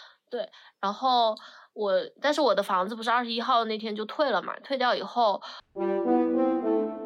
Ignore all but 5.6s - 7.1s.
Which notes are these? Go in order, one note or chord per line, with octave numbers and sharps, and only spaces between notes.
G3 F4
B3 E4
C4
A3 E4
D4